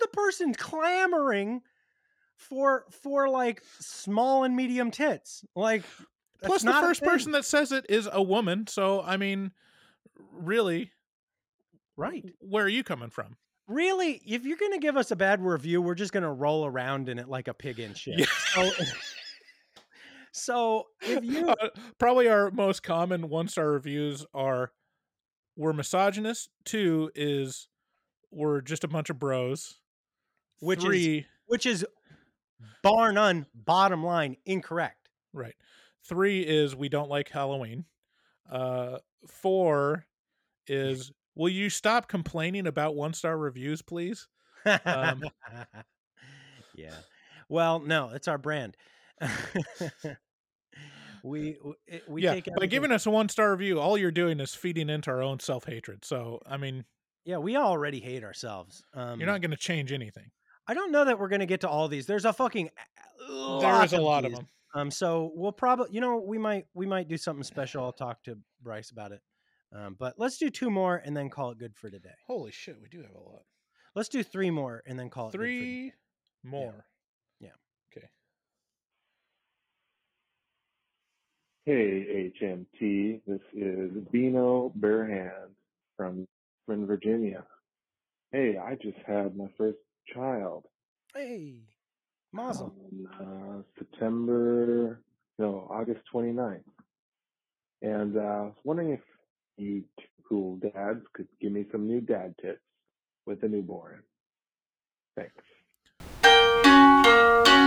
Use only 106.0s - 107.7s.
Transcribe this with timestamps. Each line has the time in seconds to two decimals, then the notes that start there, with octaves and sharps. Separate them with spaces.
106.23 A#3 G5
106.64 C#4 F#4
107.04 A#3
107.45 C#4 F#4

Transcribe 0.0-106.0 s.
the person clamoring for for like small and medium tits? Like Plus, the first person that says it is a woman. So, I mean, really, right? Where are you coming from? Really, if you're gonna give us a bad review, we're just gonna roll around in it like a pig in shit. So, so if you Uh, probably our most common one star reviews are we're misogynist. Two is we're just a bunch of bros. which Three, is which is bar none, bottom line, incorrect. right. Three is we don't like Halloween. Uh, four is will you stop complaining about one star reviews, please? Um, yeah. Well, no, it's our brand. we we, yeah, take by giving us a one star review, all you're doing is feeding into our own self hatred. So, I mean, yeah, we already hate ourselves. Um, you're not going to change anything. I don't know that we're going to get to all these. There's a fucking There is a lot of them. Um, so we'll probably, you know, we might we might do something special. I'll talk to Bryce about it. Um, but let's do two more and then call it good for today. Holy shit, we do have a lot. Let's do three more and then call it Three more. Yeah. Okay. Hey, HMT. This is Bino Barehand from Richmond, Virginia. Hey, I just had my first child Hey, Mazel. on uh, September, no, August 29th. And uh, I was wondering if you cool dads could give me some new dad tips with a newborn. Thanks.